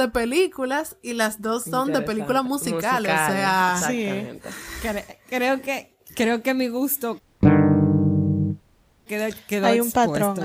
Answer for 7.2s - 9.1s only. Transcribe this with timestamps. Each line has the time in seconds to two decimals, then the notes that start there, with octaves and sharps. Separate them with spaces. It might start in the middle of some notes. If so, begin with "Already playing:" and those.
7.43 G2 D3 D#3